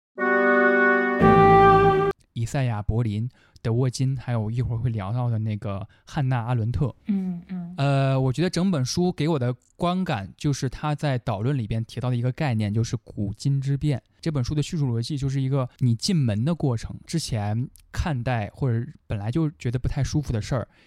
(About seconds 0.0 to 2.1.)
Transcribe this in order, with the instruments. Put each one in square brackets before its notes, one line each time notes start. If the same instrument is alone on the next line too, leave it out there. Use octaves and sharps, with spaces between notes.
[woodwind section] G3 B3 F#4
[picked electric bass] G#1 E3 A3 [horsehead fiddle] G4